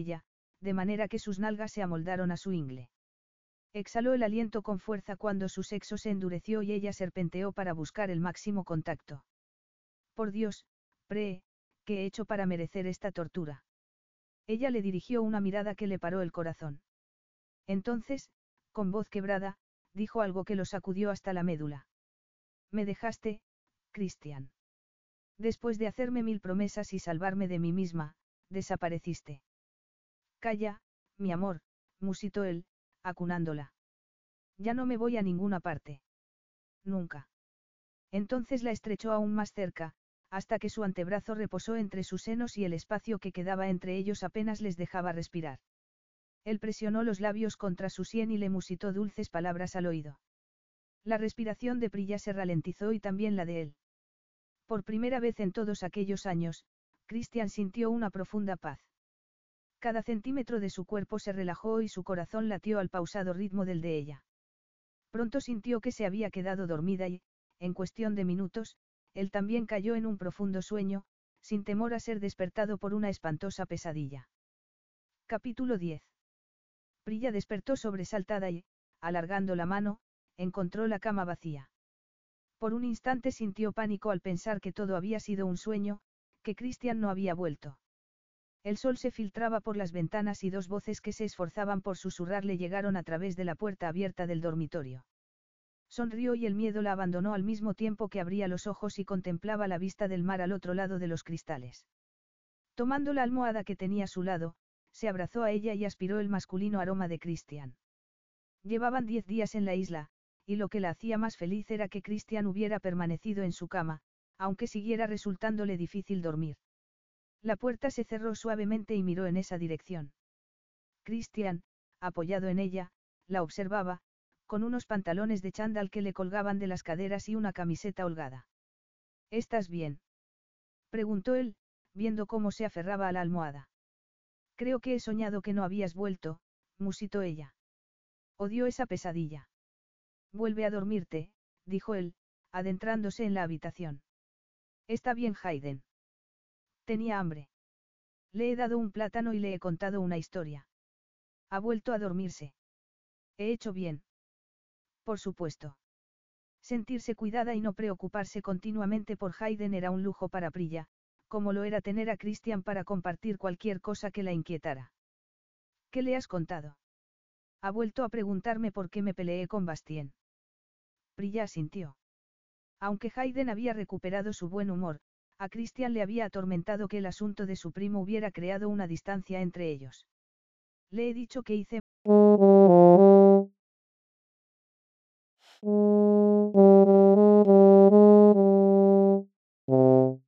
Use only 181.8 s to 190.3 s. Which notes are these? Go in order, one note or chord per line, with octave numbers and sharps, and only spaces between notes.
G#3
G3
F3
G3
G#3
G3
G3
G#3
G3
G#3
G3
C3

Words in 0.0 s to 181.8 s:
ella, de manera que sus nalgas se amoldaron a su ingle. Exhaló el aliento con fuerza cuando su sexo se endureció y ella serpenteó para buscar el máximo contacto. Por Dios, Pre, ¿qué he hecho para merecer esta tortura? Ella le dirigió una mirada que le paró el corazón. Entonces, con voz quebrada, dijo algo que lo sacudió hasta la médula. Me dejaste, Cristian. Después de hacerme mil promesas y salvarme de mí misma, desapareciste. Calla, mi amor, musitó él, acunándola. Ya no me voy a ninguna parte. Nunca. Entonces la estrechó aún más cerca, hasta que su antebrazo reposó entre sus senos y el espacio que quedaba entre ellos apenas les dejaba respirar. Él presionó los labios contra su sien y le musitó dulces palabras al oído. La respiración de Prilla se ralentizó y también la de él. Por primera vez en todos aquellos años, Christian sintió una profunda paz. Cada centímetro de su cuerpo se relajó y su corazón latió al pausado ritmo del de ella. Pronto sintió que se había quedado dormida y, en cuestión de minutos, él también cayó en un profundo sueño, sin temor a ser despertado por una espantosa pesadilla. Capítulo 10. Prilla despertó sobresaltada y, alargando la mano, encontró la cama vacía. Por un instante sintió pánico al pensar que todo había sido un sueño, que Christian no había vuelto. El sol se filtraba por las ventanas y dos voces que se esforzaban por susurrarle llegaron a través de la puerta abierta del dormitorio. Sonrió y el miedo la abandonó al mismo tiempo que abría los ojos y contemplaba la vista del mar al otro lado de los cristales. Tomando la almohada que tenía a su lado, se abrazó a ella y aspiró el masculino aroma de Christian. Llevaban diez días en la isla, y lo que la hacía más feliz era que Christian hubiera permanecido en su cama, aunque siguiera resultándole difícil dormir. La puerta se cerró suavemente y miró en esa dirección. Christian, apoyado en ella, la observaba, con unos pantalones de chándal que le colgaban de las caderas y una camiseta holgada. ¿Estás bien? preguntó él, viendo cómo se aferraba a la almohada. Creo que he soñado que no habías vuelto, musitó ella. Odió esa pesadilla. Vuelve a dormirte, dijo él, adentrándose en la habitación. Está bien, Hayden. Tenía hambre. Le he dado un plátano y le he contado una historia. Ha vuelto a dormirse. He hecho bien. Por supuesto. Sentirse cuidada y no preocuparse continuamente por Hayden era un lujo para Prilla, como lo era tener a Christian para compartir cualquier cosa que la inquietara. ¿Qué le has contado? Ha vuelto a preguntarme por qué me peleé con Bastien. Prilla asintió. Aunque Hayden había recuperado su buen humor, a Christian le había atormentado que el asunto de su primo hubiera creado una distancia entre ellos. Le he dicho que hice